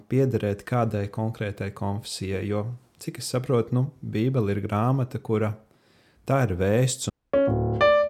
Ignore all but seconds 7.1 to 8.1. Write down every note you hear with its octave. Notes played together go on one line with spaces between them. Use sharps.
C#4
D1
D5